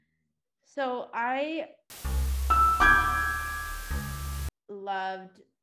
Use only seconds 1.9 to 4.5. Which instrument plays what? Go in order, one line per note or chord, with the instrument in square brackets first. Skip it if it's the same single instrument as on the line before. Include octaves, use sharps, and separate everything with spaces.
[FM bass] C2
[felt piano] E6
[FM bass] D1 [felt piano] D6 G6 G#6
[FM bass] C#2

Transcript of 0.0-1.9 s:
So I